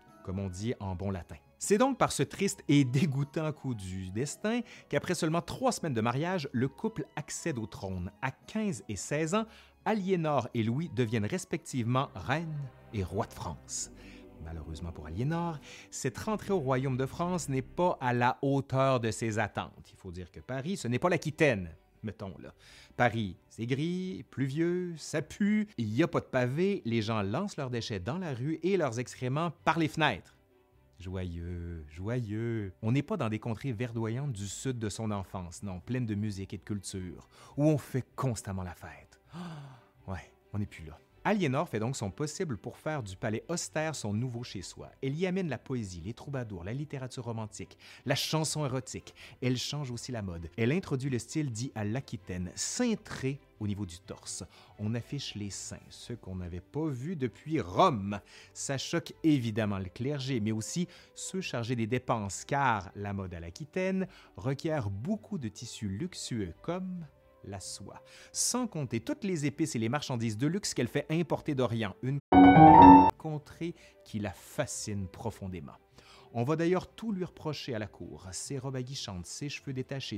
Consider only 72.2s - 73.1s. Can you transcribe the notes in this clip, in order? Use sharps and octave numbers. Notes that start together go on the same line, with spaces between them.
F#2 F#5
F#5
D#3 G5
A5
A#5
F#2 A5